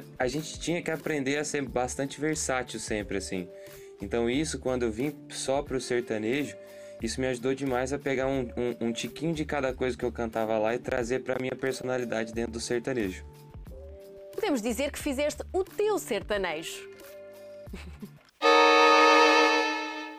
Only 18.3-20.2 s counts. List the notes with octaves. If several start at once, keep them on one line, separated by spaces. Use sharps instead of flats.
D#4 A4 A#4 C#5 F#5 D#6